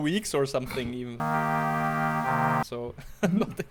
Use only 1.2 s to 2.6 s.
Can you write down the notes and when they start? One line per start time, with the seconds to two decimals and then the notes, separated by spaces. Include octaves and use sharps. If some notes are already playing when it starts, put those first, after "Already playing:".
Already playing: D#3 A#3
1.33 G4
2.23 C3 D#3 A#3 G4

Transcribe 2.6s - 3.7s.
So not in